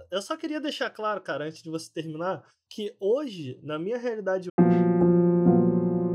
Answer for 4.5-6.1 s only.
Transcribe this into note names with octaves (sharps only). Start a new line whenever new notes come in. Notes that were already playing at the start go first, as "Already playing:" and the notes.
A#2 F3 F#3 B3 F4
F3
A#2 F#3 B3 F4